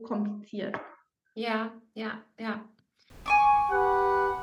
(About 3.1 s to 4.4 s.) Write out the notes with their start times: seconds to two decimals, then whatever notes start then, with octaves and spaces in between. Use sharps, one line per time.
3.26 G#5 C#6 D6
3.71 G4 B4 F#5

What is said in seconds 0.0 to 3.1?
kompliziert. Ja, ja, ja.